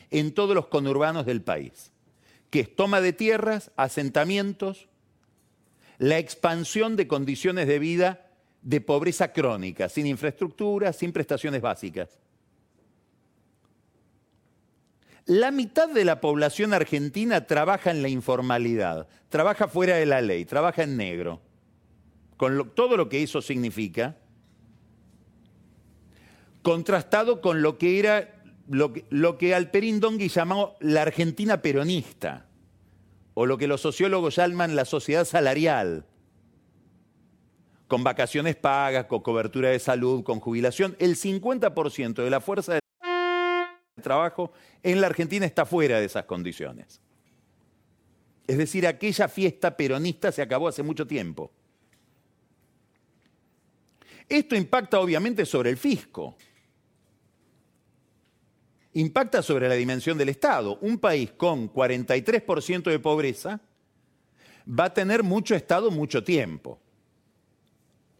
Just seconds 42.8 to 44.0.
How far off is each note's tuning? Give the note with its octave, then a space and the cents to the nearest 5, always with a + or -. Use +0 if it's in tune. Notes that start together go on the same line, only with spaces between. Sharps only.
F4 +20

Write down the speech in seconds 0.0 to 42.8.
en todos los conurbanos del país, que es toma de tierras, asentamientos, la expansión de condiciones de vida de pobreza crónica, sin infraestructura, sin prestaciones básicas. La mitad de la población argentina trabaja en la informalidad, trabaja fuera de la ley, trabaja en negro, con todo lo que eso significa, contrastado con lo que era lo que, lo que Dongui llamó la Argentina peronista, o lo que los sociólogos llaman la sociedad salarial, con vacaciones pagas, con cobertura de salud, con jubilación, el 50% de la fuerza de